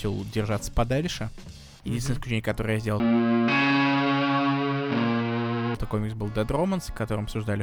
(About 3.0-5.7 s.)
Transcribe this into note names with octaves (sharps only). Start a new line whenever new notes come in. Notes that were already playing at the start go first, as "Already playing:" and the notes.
Already playing: A#2
C#3
A#2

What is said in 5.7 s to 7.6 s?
это комикс был Dead Romance, о котором обсуждали